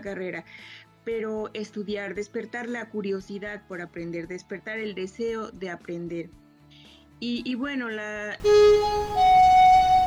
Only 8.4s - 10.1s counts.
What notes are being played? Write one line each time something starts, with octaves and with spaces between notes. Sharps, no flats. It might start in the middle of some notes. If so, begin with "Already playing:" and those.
G#4
G#5
F#5